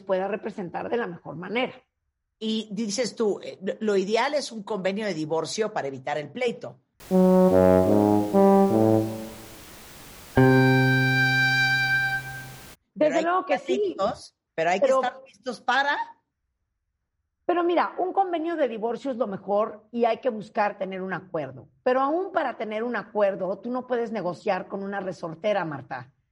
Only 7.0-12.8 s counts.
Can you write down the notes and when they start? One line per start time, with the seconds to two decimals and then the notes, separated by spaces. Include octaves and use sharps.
7.11 F#3
7.51 F#2
7.86 G#2
8.34 G3
8.70 A2
10.37 C3 G5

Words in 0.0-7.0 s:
pueda representar de la mejor manera. Y dices tú, eh, lo ideal es un convenio de divorcio para evitar el pleito.